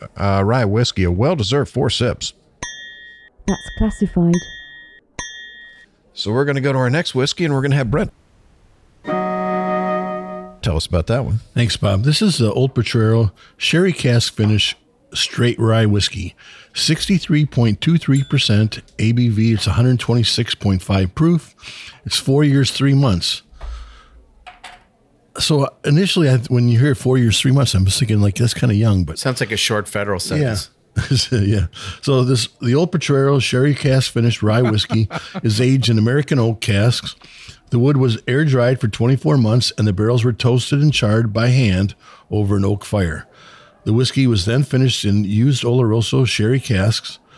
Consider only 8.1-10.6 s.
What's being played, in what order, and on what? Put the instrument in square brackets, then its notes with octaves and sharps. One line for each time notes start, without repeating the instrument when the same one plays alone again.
[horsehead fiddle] F#3 D#5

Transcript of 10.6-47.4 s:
tell us about that one. Thanks, Bob. This is the Old Potrero Sherry Cask Finish Straight Rye Whiskey. 63.23% ABV. It's 126.5 proof. It's four years, three months. So initially, I, when you hear four years, three months, I'm just thinking like that's kind of young, but Sounds like a short federal yeah. sentence. yeah. So this the old Potrero sherry cask finished rye whiskey is aged in American oak casks. The wood was air dried for 24 months and the barrels were toasted and charred by hand over an oak fire. The whiskey was then finished in used Oloroso sherry casks.